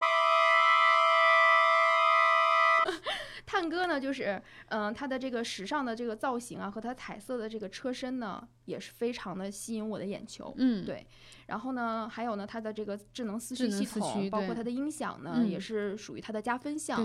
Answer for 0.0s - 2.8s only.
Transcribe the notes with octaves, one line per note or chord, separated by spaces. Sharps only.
E5 B5 C6 D6 D#6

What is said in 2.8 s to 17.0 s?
探戈呢，就是嗯，它的这个时尚的这个造型啊，和它彩色的这个车身呢。也是非常的吸引我的眼球，嗯，对。然后呢，还有呢，它的这个智能四驱系统，包括它的音响呢，也是属于它的加分项。